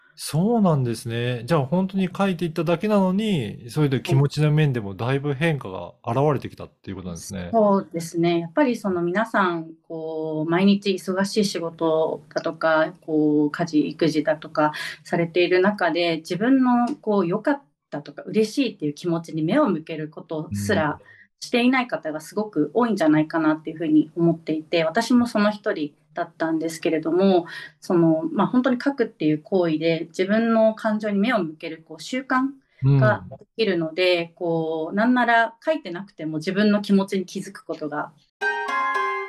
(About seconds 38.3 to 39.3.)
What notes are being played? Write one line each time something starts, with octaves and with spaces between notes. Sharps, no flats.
G#4 G5 A#5
C#4 G#5 C6
G4 G#5 C6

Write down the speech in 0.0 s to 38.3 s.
そうなんですね。じゃあ本当に書いていっただけなのに、そういう気持ちの面でもだいぶ変化が現れてきたっていうことなんですね。そうですね。やっぱりその皆さん、こう、毎日忙しい仕事だとか、こう、家事、育児だとかされている中で、自分の、こう、良かったとか、嬉しいっていう気持ちに目を向けることすらしていない方がすごく多いんじゃないかなっていうふうに思っていて、私もその一人だったんですけれども、その、まあ、本当に書くっていう行為で自分の感情に目を向ける、こう、習慣うん。ができるので、こう、なんなら書いてなくても自分の気持ちに気づくことが